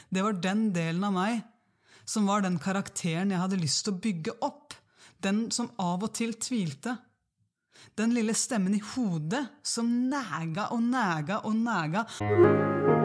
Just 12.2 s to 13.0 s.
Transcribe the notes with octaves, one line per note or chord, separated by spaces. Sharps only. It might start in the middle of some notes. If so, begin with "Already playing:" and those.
Already playing: G#2
G#4
F4
D#3 G#3 C#4 G#4
D#3 A#3 F4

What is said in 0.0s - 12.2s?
Det var den delen av meg som var den karakteren jeg hadde lyst til å bygge opp. Den som av og til tvilte. Den lille stemmen i hodet som næga og næga og næga,